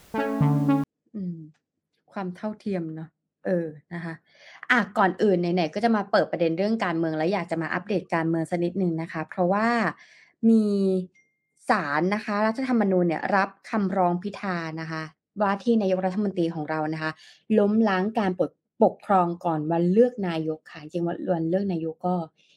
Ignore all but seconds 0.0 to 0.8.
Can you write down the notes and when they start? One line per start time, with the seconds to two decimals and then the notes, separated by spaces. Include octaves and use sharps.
0.14 A3 C#4
0.41 D3
0.68 C#4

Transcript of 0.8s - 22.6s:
อืมความเท่าเทียมเนาะเออ นะคะอะ ก่อนอื่นไหนๆก็จะมาเปิดประเด็นเรื่องการเมืองแล้วอยากจะมาอัปเดตการเมืองสักนิดหนึ่งนะคะ เพราะว่ามีศาลนะคะ รัฐธรรมนูญเนี่ยรับคำร้องพิธานะคะว่าที่นายกรัฐมนตรีของเรานะคะล้มล้างการปกปกครองก่อนวันเลือกนายกค่ะจริงวันเลือกนายกก็